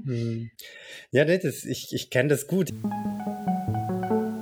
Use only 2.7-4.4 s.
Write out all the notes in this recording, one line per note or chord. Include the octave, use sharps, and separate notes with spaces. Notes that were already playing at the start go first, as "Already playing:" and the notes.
Already playing: A2
G#3
G#5
G#3
F#5
G#3
F#3 F#5
A2
F#5
F#3
F#5
A3